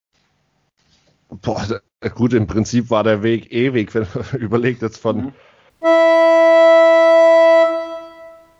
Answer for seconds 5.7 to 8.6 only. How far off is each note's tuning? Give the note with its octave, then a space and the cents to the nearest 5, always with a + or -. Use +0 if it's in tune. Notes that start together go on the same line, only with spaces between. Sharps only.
E4 +0 E5 +0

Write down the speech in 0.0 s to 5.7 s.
Boah, gut, im Prinzip war der Weg ewig, wenn man überlegt jetzt von,